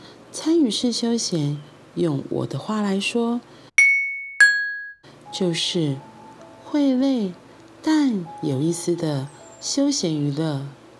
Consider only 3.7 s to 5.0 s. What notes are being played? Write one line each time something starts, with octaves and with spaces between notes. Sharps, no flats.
C#7
G#6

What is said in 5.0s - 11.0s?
就是会累但有意思的休闲娱乐；